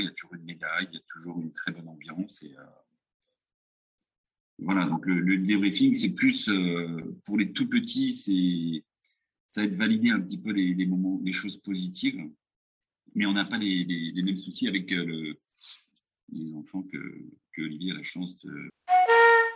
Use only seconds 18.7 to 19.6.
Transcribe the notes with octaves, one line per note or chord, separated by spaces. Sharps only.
F#5
A#4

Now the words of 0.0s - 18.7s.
Il y a toujours une médaille, il y a toujours une très bonne ambiance. Et, euh, voilà, donc le, le débriefing, c'est plus euh, pour les tout petits, c'est ça va être valider un petit peu les, les moments, les choses positives, mais on n'a pas les, les, les, mêmes soucis avec euh, le, les enfants que, Olivier a la chance